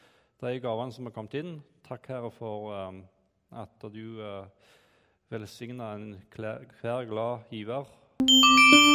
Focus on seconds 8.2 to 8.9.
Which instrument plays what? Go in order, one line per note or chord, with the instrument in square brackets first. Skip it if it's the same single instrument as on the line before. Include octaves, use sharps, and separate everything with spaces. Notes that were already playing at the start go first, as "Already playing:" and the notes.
Already playing: [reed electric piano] C4
[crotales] G7
D6
D7
[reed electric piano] D4 [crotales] G7